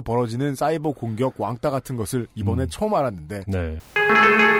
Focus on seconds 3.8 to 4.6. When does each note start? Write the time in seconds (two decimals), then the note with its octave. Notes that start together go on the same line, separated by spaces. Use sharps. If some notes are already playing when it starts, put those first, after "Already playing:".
3.96 G#4
4.09 A3
4.15 G#4
4.23 A4
4.39 G#4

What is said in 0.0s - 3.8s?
벌어지는 사이버 공격 왕따 같은 것을 이번에 음. 처음 알았는데 네.